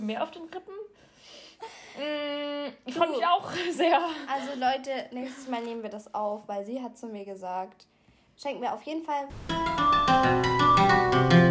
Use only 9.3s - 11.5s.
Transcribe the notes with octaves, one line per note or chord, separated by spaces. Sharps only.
E4
F5
D4
A5
C4
B2
B5
D4
G3
F#4
C3
F3